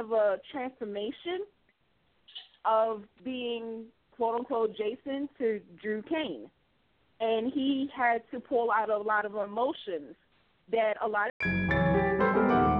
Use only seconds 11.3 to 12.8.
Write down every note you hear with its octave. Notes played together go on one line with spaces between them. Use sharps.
F#1 G#6 D7
D1 E3 C#5 A6
G4
G3 G4 A4 B4 C5
G#3 B3 G4 A4 A#4
D#1 D#3 E5 F#5 D6